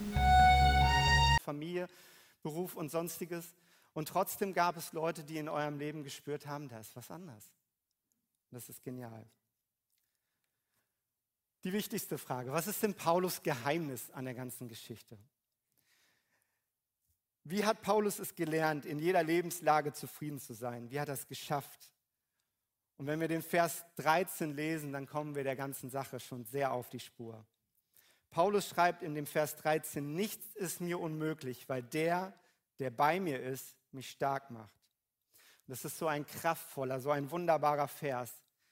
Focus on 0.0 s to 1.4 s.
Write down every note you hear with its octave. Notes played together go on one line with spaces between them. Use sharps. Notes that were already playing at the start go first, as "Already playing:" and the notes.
Already playing: G#3
C#2 F#5
C#2
C#3
C#3 A#5
C#2